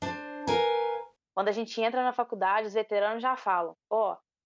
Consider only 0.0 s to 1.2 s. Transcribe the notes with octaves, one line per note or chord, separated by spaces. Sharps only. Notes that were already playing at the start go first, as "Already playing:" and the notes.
D4 C5
A#4 B4 F5 G#5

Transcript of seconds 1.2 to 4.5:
Quando a gente entra na faculdade, os veteranos já falam: ó, oh,